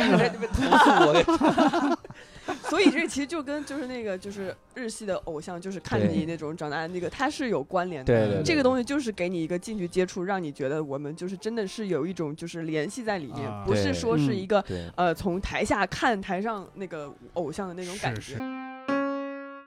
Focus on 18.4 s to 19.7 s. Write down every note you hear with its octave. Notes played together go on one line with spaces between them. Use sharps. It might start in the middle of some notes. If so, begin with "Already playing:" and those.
Already playing: C4
C#4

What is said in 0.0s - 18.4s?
第二天就被投诉我跟你说。所以这其实就跟就是那个就是日系的偶像，就是看对你那种长大的那个，它是有关联的。对对对，这个东西就是给你一个近距接触，让你觉得我们就是真的是有一种就是联系在里面，啊不是说是一个对呃从台下看台上那个偶像的那种感觉。